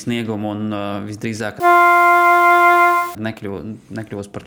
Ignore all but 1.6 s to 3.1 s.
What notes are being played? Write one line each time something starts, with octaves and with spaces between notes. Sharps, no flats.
F4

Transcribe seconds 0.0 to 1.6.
sniegumu un uh, visdrīzāk